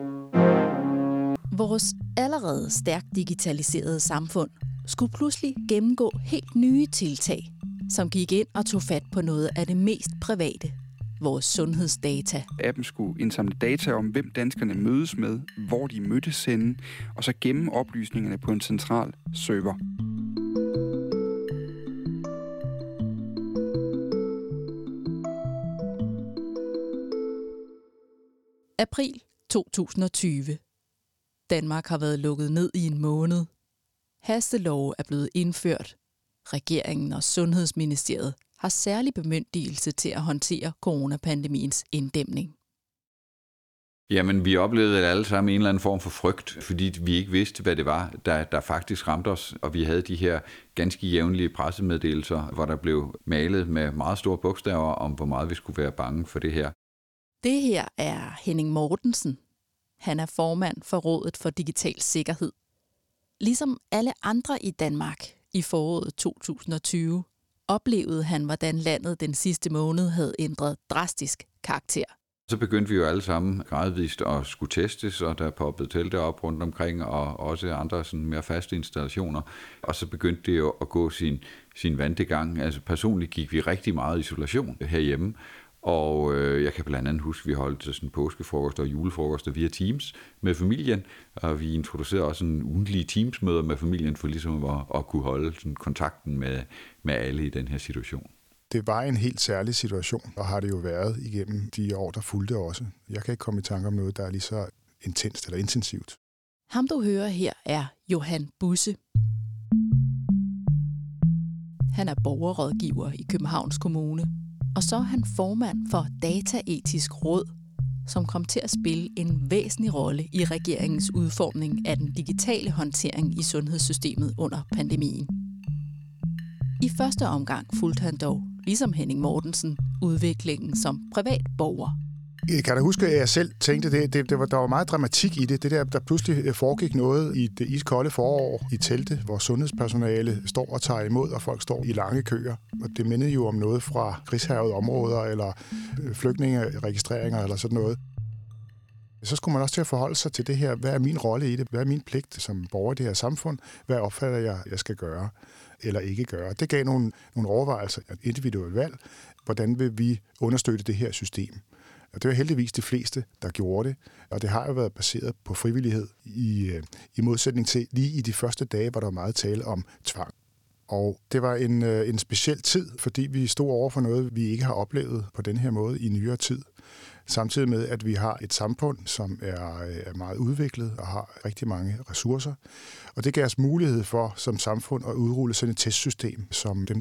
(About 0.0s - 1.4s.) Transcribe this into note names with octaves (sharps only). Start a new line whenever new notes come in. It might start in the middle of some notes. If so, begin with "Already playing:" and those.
Already playing: C#3
G#2 C3 D#3 F3 C4
C#3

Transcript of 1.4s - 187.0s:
Vores allerede stærkt digitaliserede samfund skulle pludselig gennemgå helt nye tiltag, som gik ind og tog fat på noget af det mest private, vores sundhedsdata. Appen skulle indsamle data om, hvem danskerne mødes med, hvor de mødtes henne, og så gemme oplysningerne på en central server. April 2020. Danmark har været lukket ned i en måned. Hastelov er blevet indført. Regeringen og Sundhedsministeriet har særlig bemyndigelse til at håndtere coronapandemiens inddæmning. Jamen, vi oplevede alle sammen en eller anden form for frygt, fordi vi ikke vidste, hvad det var, der, der faktisk ramte os. Og vi havde de her ganske jævnlige pressemeddelelser, hvor der blev malet med meget store bogstaver om, hvor meget vi skulle være bange for det her. Det her er Henning Mortensen. Han er formand for Rådet for Digital Sikkerhed. Ligesom alle andre i Danmark i foråret 2020, oplevede han, hvordan landet den sidste måned havde ændret drastisk karakter. Så begyndte vi jo alle sammen gradvist at skulle testes, og der poppede telte op rundt omkring, og også andre sådan mere faste installationer. Og så begyndte det jo at gå sin, sin vandegang. Altså personligt gik vi rigtig meget isolation herhjemme, og øh, jeg kan blandt andet huske, at vi holdt sådan påskefrokost og julefrokoster via Teams med familien, og vi introducerede også en ugentlig Teams-møder med familien for ligesom at, at kunne holde sådan, kontakten med, med alle i den her situation. Det var en helt særlig situation, og har det jo været igennem de år, der fulgte også. Jeg kan ikke komme i tanke om noget, der er lige så intenst eller intensivt. Ham du hører her er Johan Busse. Han er borgerrådgiver i Københavns Kommune, og så er han formand for Dataetisk Råd, som kom til at spille en væsentlig rolle i regeringens udformning af den digitale håndtering i sundhedssystemet under pandemien. I første omgang fulgte han dog, ligesom Henning Mortensen, udviklingen som privatborger. Jeg kan da huske, at jeg selv tænkte, det, det, det var, der var meget dramatik i det. Det der, der pludselig øh, foregik noget i det iskolde forår i teltet, hvor sundhedspersonale står og tager imod, og folk står i lange køer. Og det mindede jo om noget fra krigshavet områder, eller øh, flygtningeregistreringer, eller sådan noget. Så skulle man også til at forholde sig til det her. Hvad er min rolle i det? Hvad er min pligt som borger i det her samfund? Hvad opfatter jeg, jeg skal gøre eller ikke gøre? Det gav nogle, nogle overvejelser, et individuelt valg. Hvordan vil vi understøtte det her system? Og det var heldigvis de fleste, der gjorde det. Og det har jo været baseret på frivillighed i, øh, i modsætning til lige i de første dage, hvor der var meget tale om tvang. Og det var en, øh, en speciel tid, fordi vi stod over for noget, vi ikke har oplevet på den her måde i nyere tid samtidig med, at vi har et samfund, som er, øh, er meget udviklet og har rigtig mange ressourcer. Og det gav os mulighed for som samfund at udrulle sådan et testsystem, som dem,